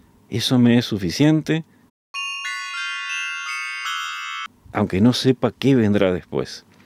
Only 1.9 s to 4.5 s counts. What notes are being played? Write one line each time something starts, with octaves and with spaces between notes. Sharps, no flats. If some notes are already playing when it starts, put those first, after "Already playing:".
C#6 D#7 F7
F#6 A6 B6 C7
F6 G6
E7 F7
D#6 C7 C#7 E7
D6 E6 F#6 G#6 G7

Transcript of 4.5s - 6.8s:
aunque no sepa qué vendrá después.